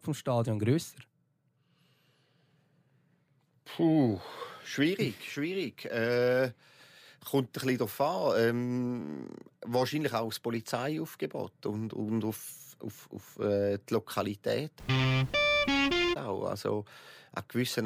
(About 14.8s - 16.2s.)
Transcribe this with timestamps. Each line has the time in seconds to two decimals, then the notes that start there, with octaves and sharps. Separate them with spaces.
14.89 C3
15.34 D5
15.68 C#4
15.91 F4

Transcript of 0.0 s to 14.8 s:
vom Stadion grösser? Puh, schwierig, schwierig. Äh, kommt ein bisschen darauf an. Ähm, wahrscheinlich auch das Polizeiaufgebot und, und auf, auf, auf äh, die Lokalität